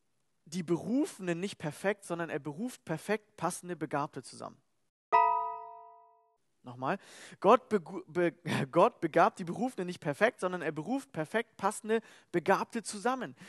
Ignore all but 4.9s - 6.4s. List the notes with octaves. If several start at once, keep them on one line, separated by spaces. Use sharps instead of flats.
A4 F5 A#5 B5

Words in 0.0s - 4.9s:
die Berufenen nicht perfekt, sondern er beruft perfekt passende Begabte zusammen.